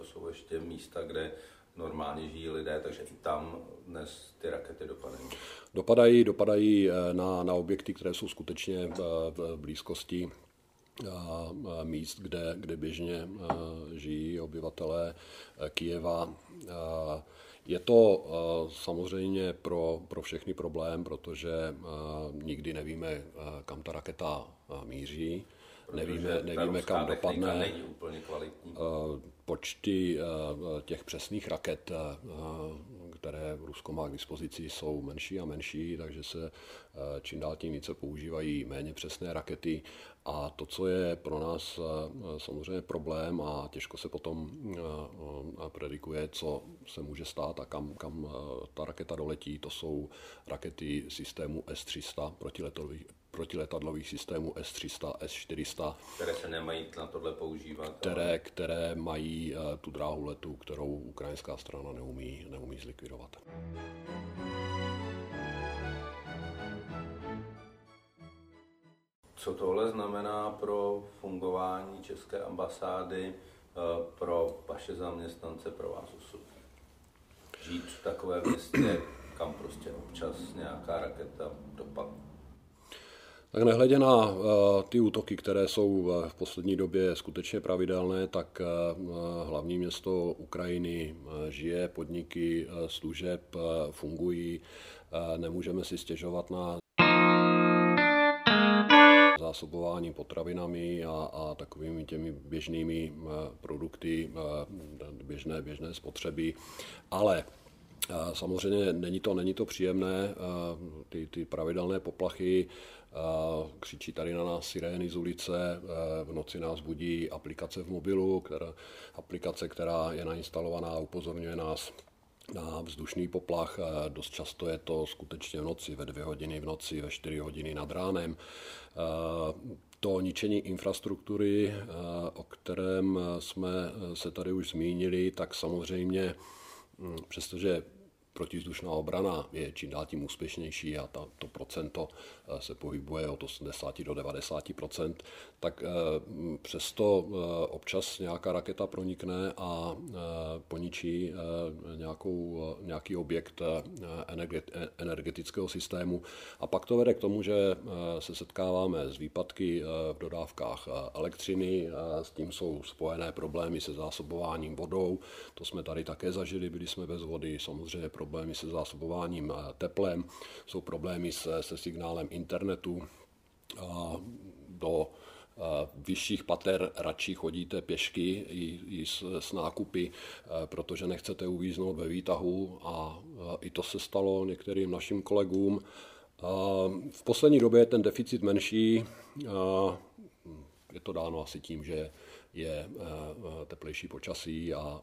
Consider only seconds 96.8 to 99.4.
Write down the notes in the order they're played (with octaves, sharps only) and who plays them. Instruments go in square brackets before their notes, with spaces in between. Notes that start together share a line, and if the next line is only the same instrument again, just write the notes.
[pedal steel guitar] F3 A#3 D#4
D4
G#3 A#3
[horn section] D4 [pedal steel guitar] B4 C#5